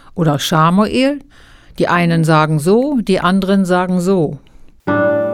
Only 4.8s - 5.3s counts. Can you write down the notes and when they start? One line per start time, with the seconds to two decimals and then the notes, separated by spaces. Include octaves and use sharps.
4.87 A2 G3 D4